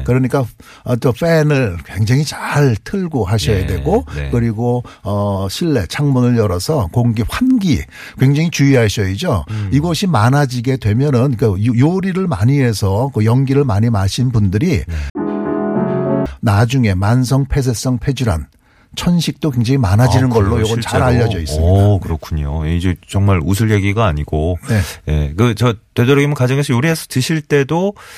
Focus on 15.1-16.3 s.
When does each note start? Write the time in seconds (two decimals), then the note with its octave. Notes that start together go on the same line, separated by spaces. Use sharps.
15.15 E3 G#3 D4 F#4
15.45 E3 G#3 D4 F#4
15.75 C#3 F#3 A3 C#4
16.05 C#3 F#3 A3 C#4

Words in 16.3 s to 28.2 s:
나중에 만성 폐쇄성 폐질환 천식도 굉장히 많아지는 아, 걸로? 이건 잘? 알려져 있습니다. 오, 그렇군요. 이제 정말 웃을 얘기가 아니고. 네. 예. 그, 저, 되도록이면 가정에서 요리해서 드실 때도,